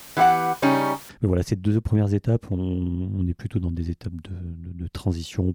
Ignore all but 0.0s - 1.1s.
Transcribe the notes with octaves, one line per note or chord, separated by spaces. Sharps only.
E3 B3 G4 C#5 F#5
C#3 G3 C#4 D#4